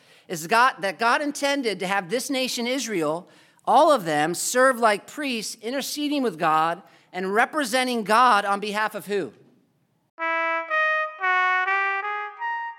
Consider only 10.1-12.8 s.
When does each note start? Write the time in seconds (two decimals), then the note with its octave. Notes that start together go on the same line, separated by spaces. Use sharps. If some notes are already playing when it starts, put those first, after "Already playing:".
10.20 E4
10.70 D#5
11.21 F#4
11.66 G4
12.02 G#4
12.39 A#5